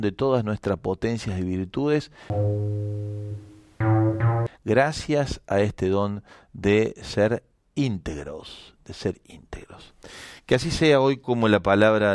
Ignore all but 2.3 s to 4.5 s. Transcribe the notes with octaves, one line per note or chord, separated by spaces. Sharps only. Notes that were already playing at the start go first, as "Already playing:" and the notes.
Already playing: G#2
A2
A#2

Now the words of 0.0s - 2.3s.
de todas nuestras potencias y virtudes